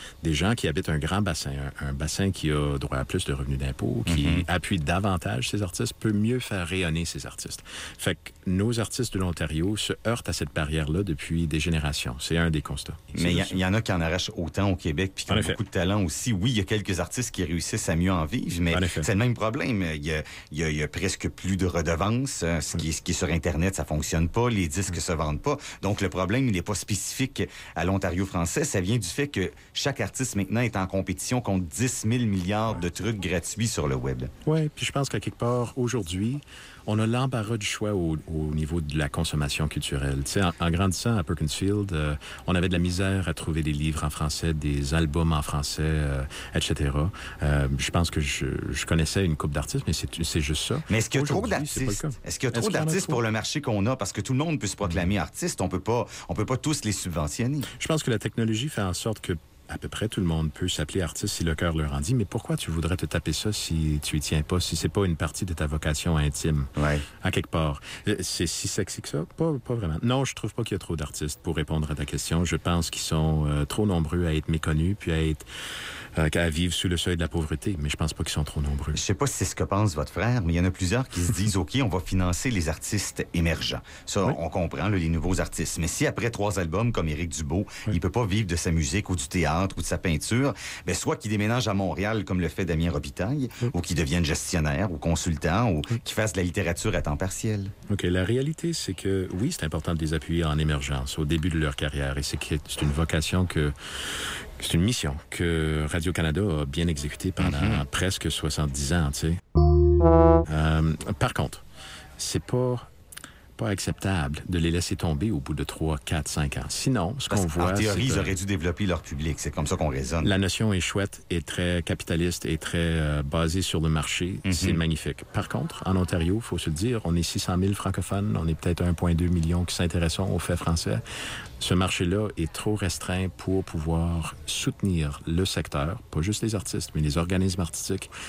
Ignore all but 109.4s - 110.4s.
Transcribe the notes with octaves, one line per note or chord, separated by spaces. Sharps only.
D#2 F4
E3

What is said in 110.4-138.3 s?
Euh, par contre, c'est pas pas acceptable de les laisser tomber au bout de 3, 4, 5 ans. Sinon, ce qu'on voit, théorie, c'est ils auraient dû développer leur public. C'est comme ça qu'on raisonne. La notion est chouette, est très capitaliste, est très euh, basée sur le marché. Mhm. C'est magnifique. Par contre, en Ontario, faut se le dire, on est 600 000 francophones, on est peut-être 1,2 million qui s'intéressent aux faits français. Ce marché-là est trop restreint pour pouvoir soutenir le secteur, pas juste les artistes, mais les organismes artistiques,